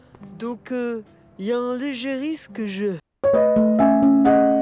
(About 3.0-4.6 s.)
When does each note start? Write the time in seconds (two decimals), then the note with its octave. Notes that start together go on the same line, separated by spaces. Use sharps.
3.24 C#5
3.33 A3 B4 D#5
3.56 A3
3.79 C#4 E5 G#5
4.03 C#4
4.25 G#4 D#5 F#5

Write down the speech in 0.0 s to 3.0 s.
Donc, euh, il y a un léger risque que je...